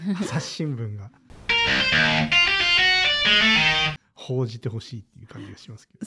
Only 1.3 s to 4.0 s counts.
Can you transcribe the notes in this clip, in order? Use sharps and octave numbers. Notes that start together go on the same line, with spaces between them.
A#4
C2
C5
D#2
F4
G4
F4
F#4
D5
G#3
A3
D#3